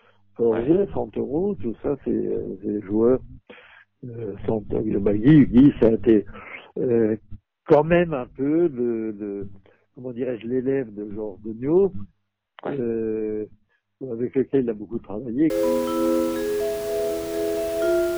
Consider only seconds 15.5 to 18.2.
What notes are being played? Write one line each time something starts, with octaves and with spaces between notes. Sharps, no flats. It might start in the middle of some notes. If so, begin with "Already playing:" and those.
Already playing: E4 G#4 C5
B3
E4
C5
G#4
E5
B4
E4
G#4
E5
F4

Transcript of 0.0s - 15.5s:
Forger, Santoro, tout ça, c'est des joueurs. Euh, bah, Guy, Guy, ça a été euh, quand même un peu le, le comment dirais-je, l'élève de Georges Degnaud, euh, avec lequel il a beaucoup travaillé.